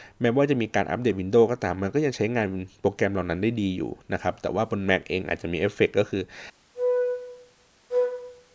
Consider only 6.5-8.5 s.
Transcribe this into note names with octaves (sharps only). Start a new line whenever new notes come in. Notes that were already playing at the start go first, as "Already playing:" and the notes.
B4
B4